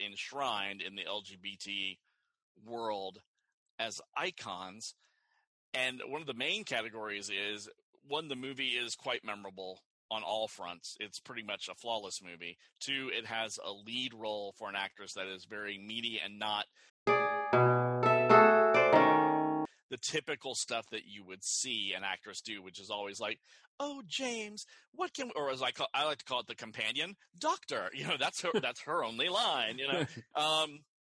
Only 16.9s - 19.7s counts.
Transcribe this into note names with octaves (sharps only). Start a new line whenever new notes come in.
G#4 D5
B2
A4 E5
A3 F#4 G#4 A4
C5 D5
D#3 C#4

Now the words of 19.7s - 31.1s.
the typical stuff that you would see an actress do, which is always like, "Oh, James, what can?" Or as I call, I like to call it the companion doctor. You know, that's her. that's her only line. You know, um,